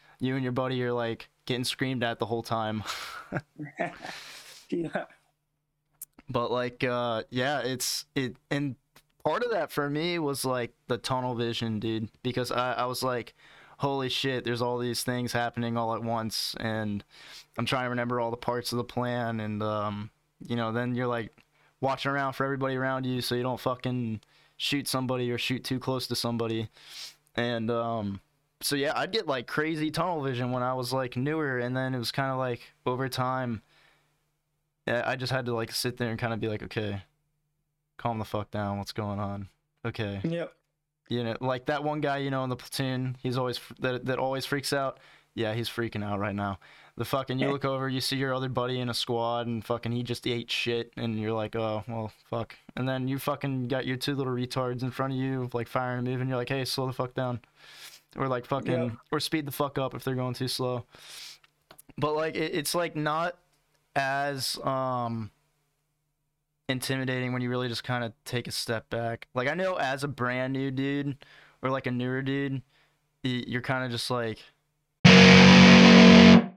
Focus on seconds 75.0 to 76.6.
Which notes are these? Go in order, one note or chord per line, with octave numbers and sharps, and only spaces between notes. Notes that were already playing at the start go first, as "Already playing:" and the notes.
F#3 A#3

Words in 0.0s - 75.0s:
you and your buddy are like getting screamed at the whole time. Yeah, but like uh yeah it's it and part of that for me was like the tunnel vision dude because i, I was like holy shit there's all these things happening all at once and i'm trying to remember all the parts of the plan and um you know then you're like watching around for everybody around you so you don't fucking shoot somebody or shoot too close to somebody. And um so yeah i'd get like crazy tunnel vision when i was like newer and then it was kind of like over time I I just had to like sit there and kind of be like, okay, calm the fuck down. What's going on? Okay, yep, you know, like that one guy, you know, in the platoon, he's always that that always freaks out. Yeah, he's freaking out right now. The fucking you look over, you see your other buddy in a squad, and fucking he just ate shit, and you're like, oh well, fuck. And then you fucking got your two little retards in front of you, like firing and moving. You're like, hey, slow the fuck down, or like fucking, or speed the fuck up if they're going too slow. But like, it, it's like not as um intimidating when you really just kind of take a step back. Like I know as a brand new dude or like a newer dude, you're kind of just like